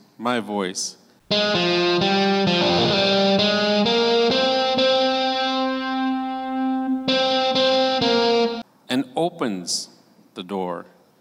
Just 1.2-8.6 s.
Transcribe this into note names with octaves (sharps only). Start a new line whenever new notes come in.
G#3
F3
G3
F3
D4
C4
A#3
G#3
G3
G#3
A#3
C4
C4
C4
C4
A#3